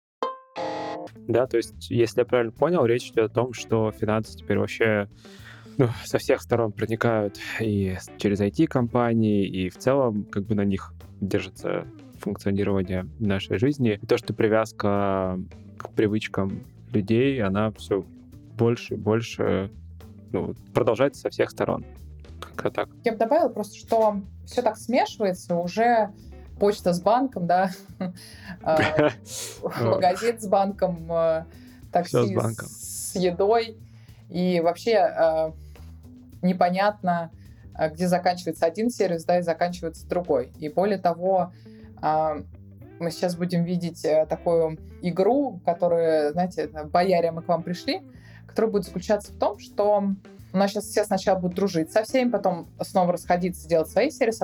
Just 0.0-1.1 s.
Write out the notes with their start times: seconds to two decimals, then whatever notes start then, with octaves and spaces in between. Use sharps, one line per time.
0.23 C5
0.57 D#3 F3 A4 E5 G#5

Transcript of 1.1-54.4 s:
да, то есть, если я правильно понял, речь идет о том, что финансы теперь вообще ну, со всех сторон проникают и через IT-компании, и в целом как бы на них держится функционирование нашей жизни. И то, что привязка к привычкам людей, она все больше и больше ну, продолжается со всех сторон. Как-то так. Я бы добавила просто, что все так смешивается, уже почта с банком, да, а, магазин с банком, а, такси с едой. И вообще а, непонятно, где заканчивается один сервис, да, и заканчивается другой. И более того, мы сейчас будем видеть э, такую игру, которая, знаете, бояре, мы к вам пришли, которая будет заключаться в том, что у нас сейчас все сначала будут дружить со всеми, потом снова расходиться, делать свои сервисы,